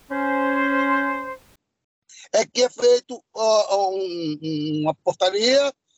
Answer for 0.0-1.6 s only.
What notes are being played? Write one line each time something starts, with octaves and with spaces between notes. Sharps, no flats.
C#4 C5